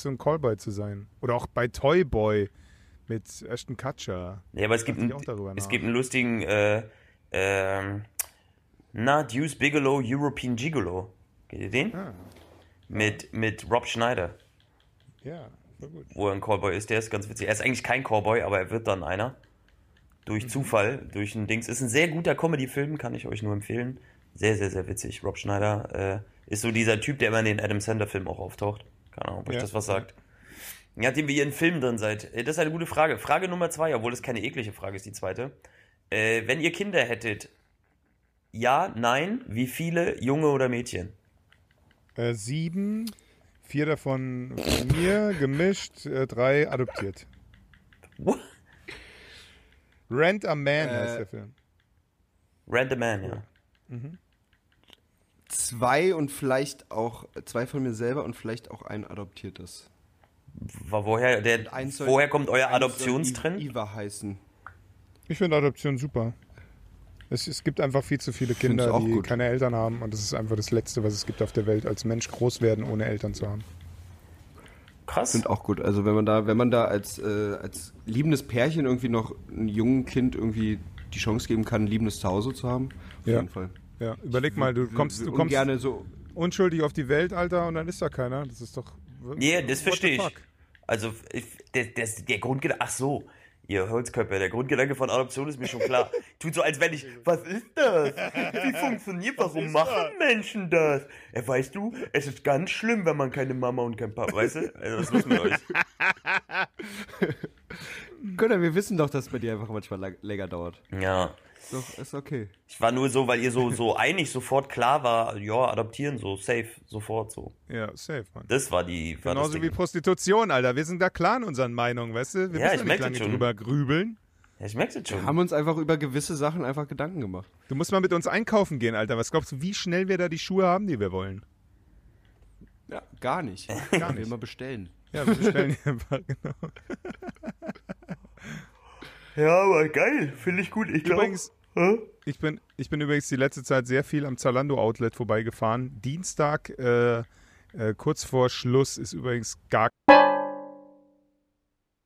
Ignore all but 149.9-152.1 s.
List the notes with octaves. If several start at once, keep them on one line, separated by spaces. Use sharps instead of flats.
D4 C5 C#5 G#5 A5 B5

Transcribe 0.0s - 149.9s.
so ein Callboy zu sein. Oder auch bei Toy Boy mit Ashton Kutcher. Ja, aber es gibt, darüber es gibt einen lustigen, äh, ähm, na, Deuce Bigelow, European Gigolo. Kennt ihr den? Ah. Mit, mit Rob Schneider, Ja, voll gut. wo er ein Callboy ist. Der ist ganz witzig. Er ist eigentlich kein Callboy, aber er wird dann einer. Durch Mhm. Zufall, durch ein Dings. Ist ein sehr guter Comedy-Film, kann ich euch nur empfehlen. Sehr, sehr, sehr witzig. Rob Schneider äh, ist so dieser Typ, der immer in den Adam Sandler-Filmen auch auftaucht. Keine Ahnung, ob euch Ja. das was sagt. Ja, dem wir hier in Filmen drin seid. Äh, Das ist eine gute Frage. Frage Nummer zwei, obwohl es keine eklige Frage ist, die zweite. Äh, wenn ihr Kinder hättet, ja, nein, wie viele, Junge oder Mädchen? Äh, sieben, vier davon von mir, gemischt, äh, drei adoptiert. What? Rent a Man Äh, heißt der Film. Random Man, ja. Zwei und vielleicht auch, zwei von mir selber und vielleicht auch ein adoptiertes. Woher, der, woher kommt euer Adoptionstrend? Iva heißen. Ich finde Adoption super. Es, es gibt einfach viel zu viele Kinder, auch die gut. keine Eltern haben und das ist einfach das Letzte, was es gibt auf der Welt, als Mensch groß werden, ohne Eltern zu haben. Krass. Sind auch gut. Also wenn man da, wenn man da als, äh, als liebendes Pärchen irgendwie noch einem jungen Kind irgendwie die Chance geben kann, ein liebendes Zuhause zu haben, auf Ja. jeden Fall. Ja, überleg mal, du kommst, du kommst gerne so. unschuldig auf die Welt, Alter, und dann ist da keiner. Das ist doch. Ja, das verstehe ich. Also, der, der, der Grundgedanke, ach so, ihr Holzköpfe, der Grundgedanke von Adoption ist mir schon klar. Tut so, als wenn ich, was ist das? Wie funktioniert, warum machen Menschen das? Ja, weißt du, es ist ganz schlimm, wenn man keine Mama und kein Papa, weißt du? Also, was los mit euch? Gunnar, wir wissen doch, dass es bei dir einfach manchmal lang, länger dauert. Ja. Ist, doch, ist okay. Ich war nur so, weil ihr so, so einig sofort klar war, ja, adoptieren so, safe, sofort so. Ja, safe, Mann. Das war die, war Genauso wie. Prostitution, Alter. Wir sind da klar in unseren Meinungen, weißt du? Wir Ja, müssen ich nicht merk lange das schon. drüber grübeln. Ja, ich merke das schon. Haben uns einfach über gewisse Sachen einfach Gedanken gemacht. Du musst mal mit uns einkaufen gehen, Alter. Was glaubst du, wie schnell wir da die Schuhe haben, die wir wollen? Ja, gar nicht. Gar Wir nicht. mal bestellen. Ja, wir bestellen einfach, genau. Ja, aber geil, finde ich gut. Ich glaube, Übrigens, ich bin, ich bin übrigens die letzte Zeit sehr viel am Zalando-Outlet vorbeigefahren. Dienstag, äh, äh, kurz vor Schluss, ist übrigens gar